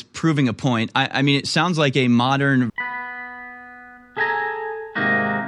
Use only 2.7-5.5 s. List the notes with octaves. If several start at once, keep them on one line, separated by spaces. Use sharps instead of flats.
B3 B5
G#4 A4 E5 G5 G#5 A#5
G#2 C3 D#3 A#3 D#4 F#4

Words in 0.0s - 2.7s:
proving a point. I, I mean, it sounds like a modern